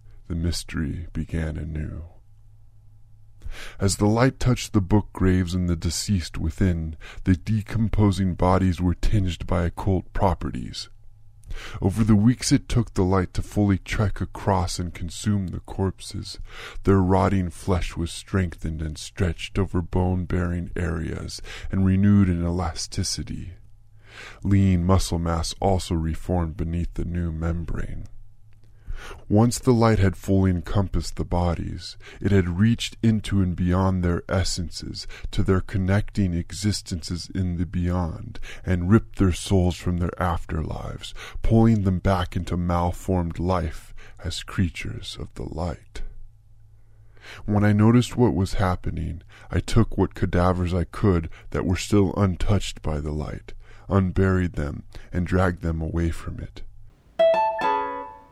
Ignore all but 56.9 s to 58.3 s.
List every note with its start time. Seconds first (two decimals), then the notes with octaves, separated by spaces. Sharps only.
57.19 E5
57.34 A5
57.61 C#4 G#4 B4 A5